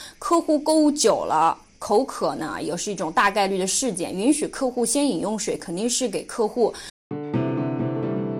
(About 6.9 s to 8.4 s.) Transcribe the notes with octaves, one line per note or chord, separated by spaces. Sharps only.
D3
C3 E3
E3
D3
C3 E3
A3
E3 G3
E3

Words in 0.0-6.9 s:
客户购物久了，口渴呢也是一种大概率的事件。允许客户先饮用水，肯定是给客户